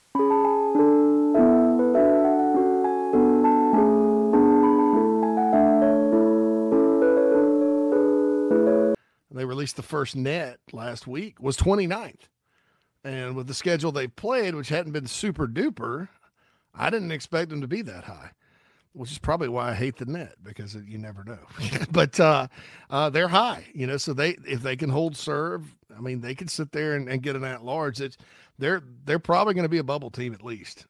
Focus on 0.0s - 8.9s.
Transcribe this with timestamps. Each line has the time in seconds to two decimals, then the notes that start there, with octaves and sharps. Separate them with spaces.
0.15 C#4 G#4 B5
0.30 A5
0.45 G#5
0.75 D4 A4
1.34 B3 E4 A4 E5
1.79 B4
1.94 D4 F#4 A4 E5
2.24 F#5
2.39 F#5
2.54 C#4 F#4 A4
2.84 G#5
3.13 B3 D4 F#4 A4
3.44 A5
3.73 A3 C#4 G#4 G#5
4.33 B3 D4 G#4 A5
4.63 B5
4.79 A5
4.93 A3 E4 A4
5.23 G#5
5.37 F#5
5.53 A3 D4 A4 E5
5.82 C#5
6.12 A3 E4 A4
6.72 C#4 E4 A4
7.02 B4
7.17 C#5
7.31 D4 A4
7.61 C#5
7.92 D4 G#4 B4
8.51 A3 E4 G#4 B4
8.67 C#5